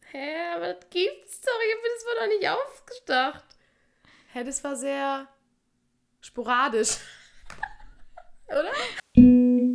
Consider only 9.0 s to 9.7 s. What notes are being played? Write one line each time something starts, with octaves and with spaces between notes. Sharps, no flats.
B3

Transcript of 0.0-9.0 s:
Hä, aber das gibt's doch. Ich habe das war doch nicht aufgedacht. Hä, das war sehr sporadisch. Oder?